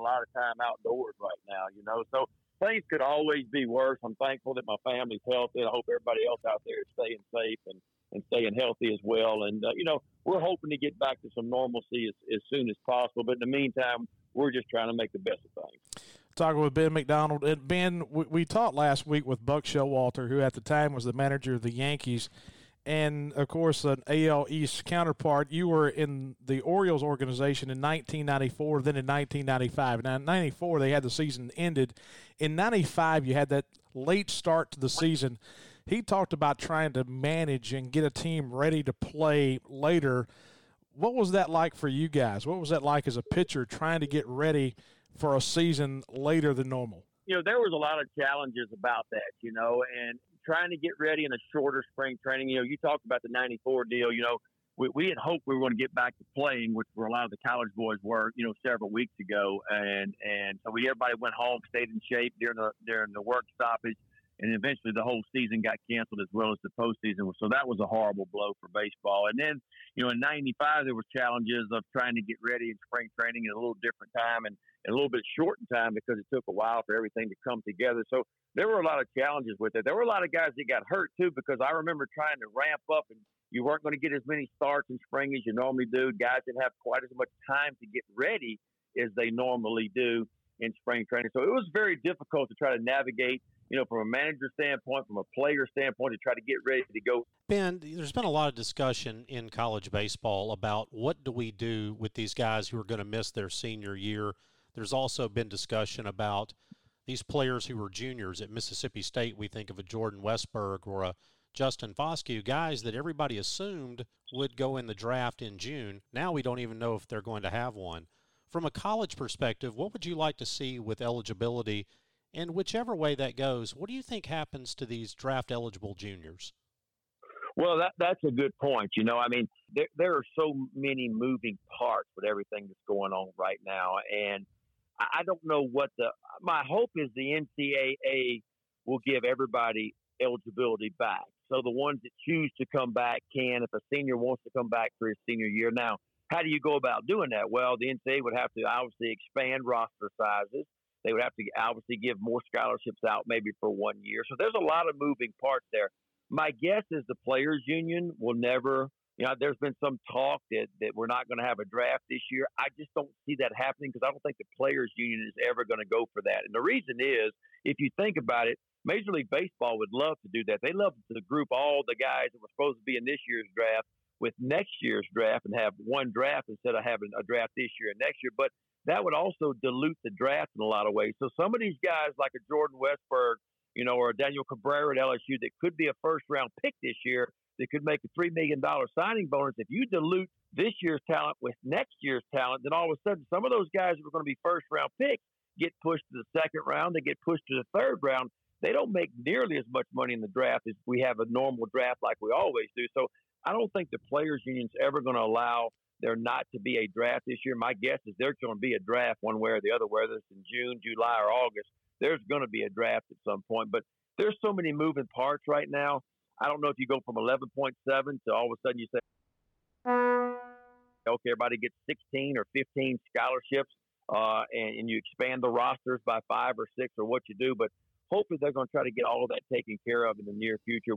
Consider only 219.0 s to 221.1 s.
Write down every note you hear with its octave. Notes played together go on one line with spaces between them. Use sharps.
B3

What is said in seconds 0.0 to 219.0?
lot of time outdoors right now, you know. So things could always be worse. I'm thankful that my family's healthy. I hope everybody else out there is staying safe and and staying healthy as well. And uh, you know, we're hoping to get back to some normalcy as, as soon as possible. But in the meantime, we're just trying to make the best of things. Talking with Ben McDonald. And Ben, we, we talked last week with Buck Showalter, who at the time was the manager of the Yankees. And of course, an AL East counterpart. You were in the Orioles organization in 1994, then in 1995. Now, in 94, they had the season ended. In 95, you had that late start to the season. He talked about trying to manage and get a team ready to play later what was that like for you guys? What was that like as a pitcher trying to get ready for a season later than normal? You know, there was a lot of challenges about that, you know, and trying to get ready in a shorter spring training. You know, you talked about the 94 deal, you know, we, we had hoped we were going to get back to playing, which where a lot of the college boys were, you know, several weeks ago, and and so we everybody went home, stayed in shape during the during the work stoppage, and eventually the whole season got canceled as well as the postseason. So that was a horrible blow for baseball. And then, you know, in '95 there were challenges of trying to get ready in spring training in a little different time and, and a little bit shortened time because it took a while for everything to come together. So there were a lot of challenges with it. There were a lot of guys that got hurt too because I remember trying to ramp up and you weren't going to get as many starts in spring as you normally do. Guys didn't have quite as much time to get ready as they normally do in spring training. So it was very difficult to try to navigate, you know, from a manager standpoint, from a player standpoint, to try to get ready to go. Ben, there's been a lot of discussion in college baseball about what do we do with these guys who are going to miss their senior year. There's also been discussion about these players who were juniors at Mississippi State. We think of a Jordan Westburg or a Justin Foscue, guys that everybody assumed would go in the draft in June. Now we don't even know if they're going to have one. From a college perspective, what would you like to see with eligibility? And whichever way that goes, what do you think happens to these draft eligible juniors? Well, that that's a good point. You know, I mean, there there are so many moving parts with everything that's going on right now, and I don't know what the. My hope is the NCAA will give everybody eligibility back. So the ones that choose to come back can, if a senior wants to come back for his senior year. Now, how do you go about doing that? Well, the NCAA would have to obviously expand roster sizes. They would have to obviously give more scholarships out maybe for one year. So there's a lot of moving parts there. My guess is the players union will never, you know, there's been some talk that, that we're not going to have a draft this year. I just don't see that happening because I don't think the players union is ever going to go for that. And the reason is, if you think about it, Major League Baseball would love to do that. They love to group all the guys that were supposed to be in this year's draft with next year's draft and have one draft instead of having a draft this year and next year. But that would also dilute the draft in a lot of ways. So some of these guys, like a Jordan Westburg, you know, or a Daniel Cabrera at LSU, that could be a first round pick this year, that could make a three million dollar signing bonus. If you dilute this year's talent with next year's talent, then all of a sudden some of those guys who are going to be first round picks get pushed to the second round, they get pushed to the third round they don't make nearly as much money in the draft as we have a normal draft like we always do. So I don't think the players' union's ever going to allow there not to be a draft this year. My guess is there's going to be a draft one way or the other, whether it's in June, July, or August. There's going to be a draft at some point, but there's so many moving parts right now. I don't know if you go from 11.7 to all of a sudden you say,